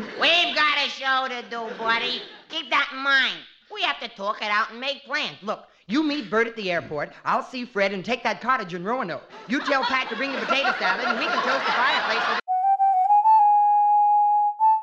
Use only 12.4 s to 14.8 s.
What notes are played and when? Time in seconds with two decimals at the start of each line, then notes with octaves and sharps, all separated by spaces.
12.48 F#5
12.63 G5
12.78 G5
12.93 F#5
13.05 G5
13.08 G#5
13.24 A5
13.39 G#5
14.60 A5